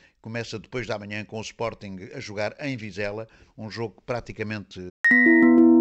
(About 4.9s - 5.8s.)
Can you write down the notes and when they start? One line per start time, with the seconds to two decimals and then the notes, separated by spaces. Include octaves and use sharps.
5.05 A#6
5.11 B3 B6
5.26 E4
5.42 B3
5.58 E4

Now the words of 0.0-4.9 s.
começa depois da manhã com o Sporting a jogar em Vizela, um jogo que praticamente